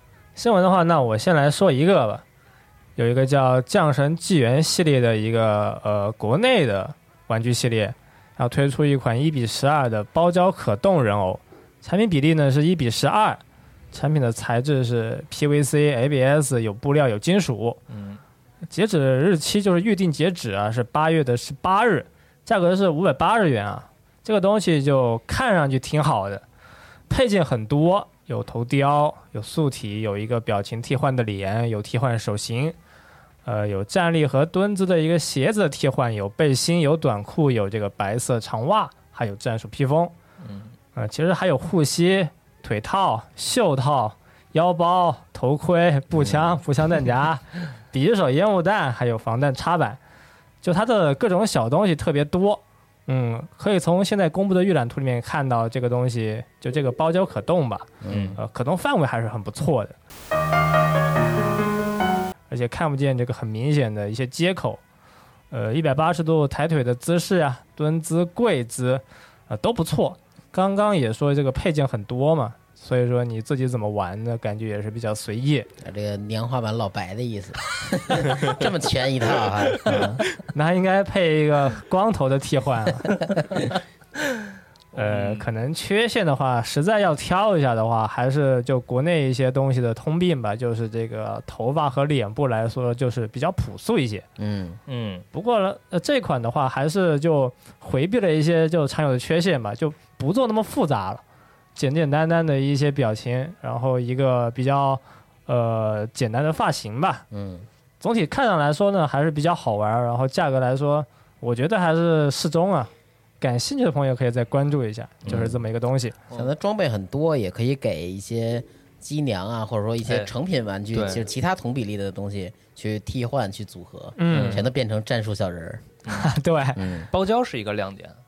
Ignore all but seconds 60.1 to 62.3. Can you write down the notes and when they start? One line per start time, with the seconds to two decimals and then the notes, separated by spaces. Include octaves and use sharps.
60.31 D#2 D#5
60.52 D#2 F5
60.73 D#2 D#5
60.95 D#2 C#5
61.16 A#2 D#5
61.37 G#3
61.58 G#3
61.79 G#3
62.00 F#2 F#5